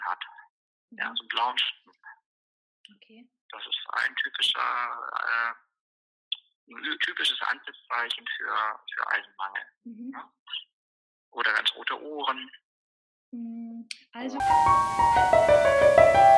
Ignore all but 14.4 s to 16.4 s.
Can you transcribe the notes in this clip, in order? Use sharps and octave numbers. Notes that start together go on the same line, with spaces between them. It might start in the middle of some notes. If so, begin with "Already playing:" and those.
Already playing: G5
A#5
C#6
A#5
F#5
E5
D5
C#5
D5
E5
G5